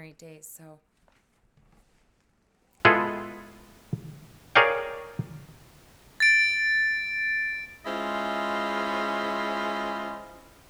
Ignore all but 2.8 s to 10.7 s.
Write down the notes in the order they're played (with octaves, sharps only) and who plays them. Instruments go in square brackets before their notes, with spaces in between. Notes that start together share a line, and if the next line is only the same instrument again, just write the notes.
[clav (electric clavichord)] G#3 B3 E4 F4 G#4 A4
G#4 A#4 C#5 D5 F5 G5
[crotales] A6 D7
[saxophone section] G#3 C#4 E4 F4 C5 D#5